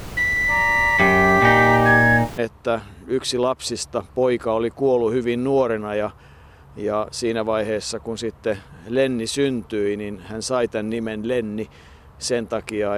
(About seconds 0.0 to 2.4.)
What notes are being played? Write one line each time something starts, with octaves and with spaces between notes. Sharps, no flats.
B6
D5 A#5
F#2 G4
A#2 D#4
G#6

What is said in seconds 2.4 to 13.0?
että yksi lapsista poika oli kuollut hyvin nuorena ja, ja siinä vaiheessa kun sitten Lenni syntyi, niin hän sai tämän nimen Lenni sen takia,